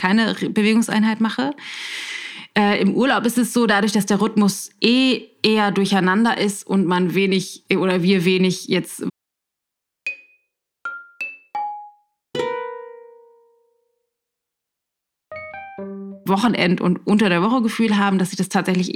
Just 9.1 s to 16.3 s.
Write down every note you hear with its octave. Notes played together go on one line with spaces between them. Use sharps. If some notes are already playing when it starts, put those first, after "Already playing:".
D#7
F6
E7
G#5
A#4 B4
D#5 C#7
G5
G3